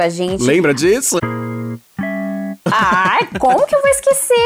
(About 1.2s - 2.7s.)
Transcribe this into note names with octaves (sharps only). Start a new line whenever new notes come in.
A#2 A#3 E4 G#4 A#4 C5
G3 C#4 E5